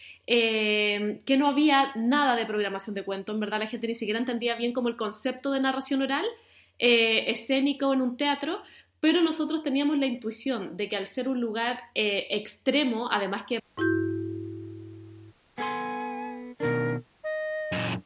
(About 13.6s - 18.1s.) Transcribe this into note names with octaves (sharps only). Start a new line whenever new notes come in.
G#2 E4 F#4 G6
B3 A4 G#5 C6
B2 D#3 D4 A#4
D#5
F#2 A#2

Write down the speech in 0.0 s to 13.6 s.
em, que no había nada de programación de cuento, en verdad la gente ni siquiera entendía bien como el concepto de narración oral eh, en un teatro, pero nosotros teníamos la intuición de que al ser un lugar eh, extremo, además que